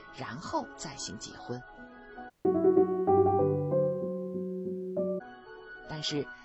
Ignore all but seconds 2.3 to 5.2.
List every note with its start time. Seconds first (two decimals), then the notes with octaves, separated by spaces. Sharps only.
2.45 F#3 F#4
2.54 E4
2.64 F#4
2.76 F#3 F#4
3.07 G2 G4
3.17 F#4
3.26 G4
3.39 D3 B4
3.71 F#3 C5
4.02 F#3
4.34 F#3
4.65 F#3
4.97 F#3 D5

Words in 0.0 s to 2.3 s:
然后再行结婚。